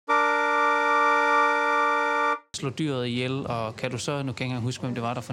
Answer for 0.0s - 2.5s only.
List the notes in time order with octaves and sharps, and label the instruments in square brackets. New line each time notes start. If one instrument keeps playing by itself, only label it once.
[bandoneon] D4 A#4 D6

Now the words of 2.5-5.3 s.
slå dyret ihjel? Og kan du så, nu kan jeg ikke engang huske, hvem det var, der for